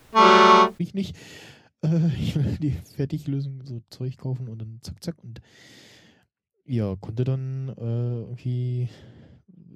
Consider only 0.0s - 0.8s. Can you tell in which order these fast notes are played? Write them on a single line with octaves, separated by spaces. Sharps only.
A3 G3 F#3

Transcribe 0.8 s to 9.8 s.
ich nicht. Äh, ich will die Fertiglösung, so Zeug kaufen und dann zack, zack. Und ja, konnte dann äh, irgendwie